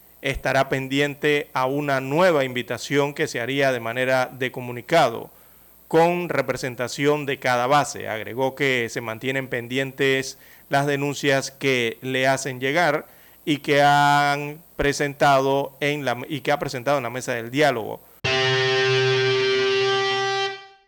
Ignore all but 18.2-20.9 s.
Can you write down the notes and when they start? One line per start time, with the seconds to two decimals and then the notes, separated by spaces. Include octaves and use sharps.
18.25 G4 E5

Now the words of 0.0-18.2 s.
estará pendiente a una nueva invitación que se haría de manera de comunicado con representación de cada base. Agregó que se mantienen pendientes las denuncias que le hacen llegar y que han presentado en la y que ha presentado en la mesa del diálogo